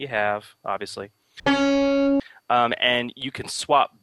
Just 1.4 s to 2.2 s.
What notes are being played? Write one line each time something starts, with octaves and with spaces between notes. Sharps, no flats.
C#4